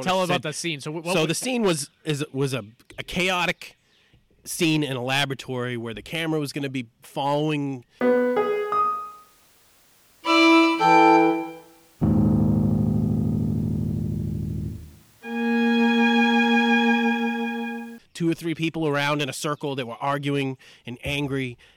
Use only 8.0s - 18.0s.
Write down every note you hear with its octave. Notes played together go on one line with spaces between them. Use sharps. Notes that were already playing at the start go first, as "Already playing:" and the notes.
B3
G#4
D#6
E4 D5 B5 E6
E3 A4 G5
D#1 D#2 G#2
A#3 G#5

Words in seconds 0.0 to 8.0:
Tell about said, the scene. So, what, so the scene was is was a, a chaotic scene in a laboratory where the camera was going to be following